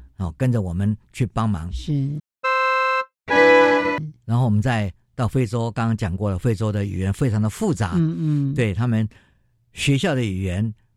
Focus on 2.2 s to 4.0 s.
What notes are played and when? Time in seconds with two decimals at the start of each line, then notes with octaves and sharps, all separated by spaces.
2.44 C5 E6
3.31 D4 E4 B4 G#5